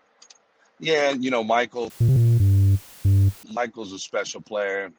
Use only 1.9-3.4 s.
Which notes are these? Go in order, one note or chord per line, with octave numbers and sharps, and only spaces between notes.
A#2
C3
A#2
G2
G2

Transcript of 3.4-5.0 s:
Michael's a special player.